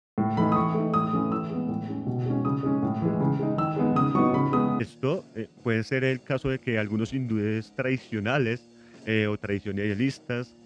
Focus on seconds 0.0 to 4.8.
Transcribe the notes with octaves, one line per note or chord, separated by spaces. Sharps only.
A2
E3 A3 D#4 B5
D#6
E3 C#6
A3 D#4
A2 D#6
E3 A3 C#4
E3 E6
G#3 B3
A2
G#3 C#4
B2
G#3 C#4
C#3 D#6
G#3 C#4
A2
E3 G#3
C#3
G#3 D#4
D#3 E6
G#3 B3 D#4
C#3 D#6
F#3 B3 D#4 C#6
C#3 B5
G#3 B3 D#6